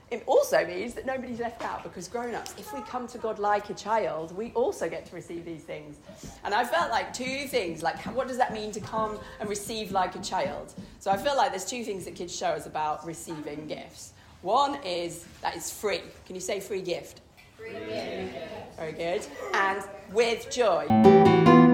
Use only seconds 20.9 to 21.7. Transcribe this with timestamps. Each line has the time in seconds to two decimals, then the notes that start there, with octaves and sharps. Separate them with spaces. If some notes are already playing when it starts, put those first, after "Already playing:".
Already playing: A2
21.04 E3 G4
21.25 E3 F#4
21.46 B3 F4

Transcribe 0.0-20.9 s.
it also means that nobody's left out because grown ups, if we come to God like a child, we also get to receive these things. And I felt like two things like, what does that mean to come and receive like a child? So I feel like there's two things that kids show us about receiving gifts. One is that it's free. Can you say free gift? Free gift. Very good. And with joy.